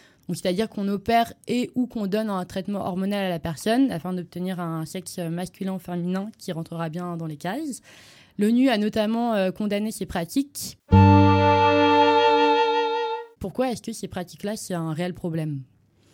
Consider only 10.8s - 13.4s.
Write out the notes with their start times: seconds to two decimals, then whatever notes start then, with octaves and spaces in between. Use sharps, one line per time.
10.93 G2 D4 A#4 A5